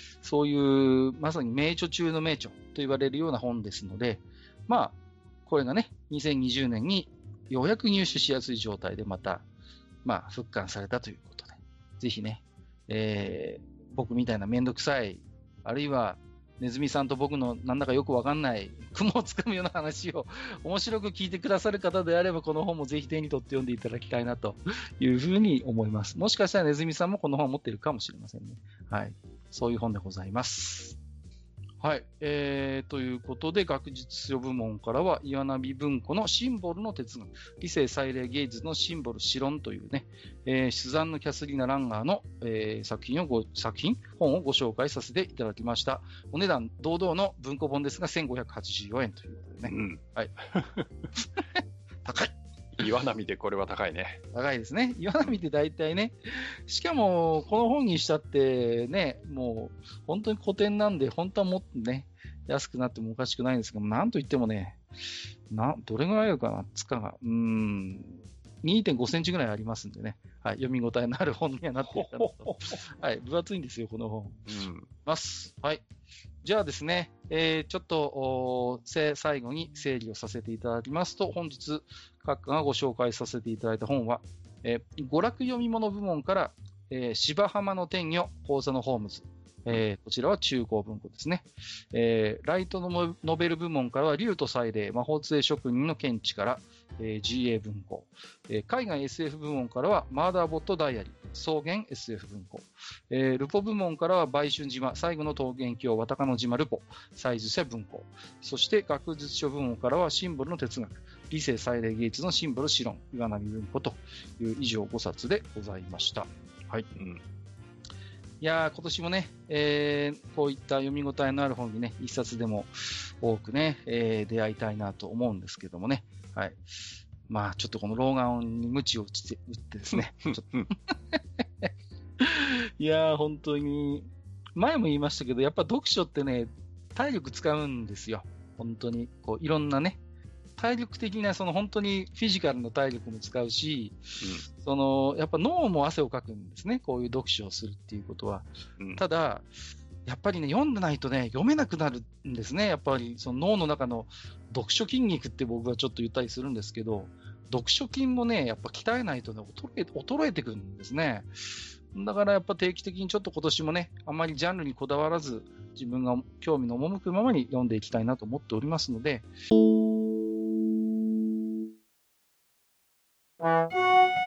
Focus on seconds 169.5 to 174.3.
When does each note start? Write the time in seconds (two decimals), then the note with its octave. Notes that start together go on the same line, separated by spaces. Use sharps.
169.51 A3 E4
173.42 E3
173.74 F#4 F#5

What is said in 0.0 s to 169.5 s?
そういう、まさに名著中の名著と言われるような本ですので、まあ、これがね、2020年に ようやく入手しやすい状態でまた、まあ、復刊されたということで、ぜひね、えー、僕みたいなめんどくさい、あるいはネズミさんと僕のなんだかよくわかんない 雲をつかむような話を面白く聞いてくださる方であればこの本もぜひ手に取って読んでいただきたいなというふうに思います。もしかしたらネズミさんもこの本を持っているかもしれませんね。はい。そういう本でございます。はい。えー、ということで、学術書部門からは、岩波文庫のシンボルの哲学、理性祭礼芸術のシンボル、シロンというね、えー、スザンヌ・キャスリーナ・ランガーの、えー、作品をご、作品、本をご紹介させていただきました。お値段、堂々の文庫本ですが、1584円ということでね。うん。はい。高い。岩波でこれは高いね。高いですね。岩波って大体ね、しかも、この本にしたってね、もう、本当に古典なんで、本当はもっとね、安くなってもおかしくないんですけど、なんと言ってもね、な、どれぐらいあるかな、つかが。うーん。2.5センチぐらいありますんでね。はい。読み応えのある本にはなっているかなと。はい。分厚いんですよ、この本。うん。ます。はい。じゃあですね、えー、ちょっと、最後に整理をさせていただきますと、本日、閣下がご紹介させていただいた本は、えー、娯楽読み物部門から、えー、芝浜の天魚、講座のホームズ、えー、こちらは中高文庫ですね。えー、ライトのノベル部門からは、竜と祭礼、魔法杖職人の見地から、えー、GA 文庫、えー、海外 SF 部門からは、マーダーボットダイアリー、草原 SF 文庫、えー、ルポ部門からは、売春島、最後の桃源郷、渡鹿の島ルポ、サイズ社文庫、そして学術書部門からは、シンボルの哲学、理性祭礼芸術のシンボル詩論、岩波文庫と いう以上5冊でございました。はい。うんいやー、今年もね、えー、こういった読み応えのある本にね、一冊でも多くね、えー、出会いたいなと思うんですけどもね。はい。まあ、ちょっとこの老眼に鞭を打って打ってですね。いやー、本当に、前も言いましたけど、やっぱ読書ってね、体力使うんですよ。本当に。こう、いろんなね、体力的な、その本当にフィジカルの体力も使うし、うん、その、やっぱ脳も汗をかくんですね。こういう読書をするっていうことは。うん、ただ、やっぱりね、読んでないとね、読めなくなるんですね。やっぱり、その脳の中の読書筋肉って僕はちょっと言ったりするんですけど、読書筋もね、やっぱ鍛えないとね、衰え、衰えてくるんですね。だからやっぱ定期的にちょっと今年もね、あまりジャンルにこだわらず、自分が興味の赴くままに読んでいきたいなと思っておりますので、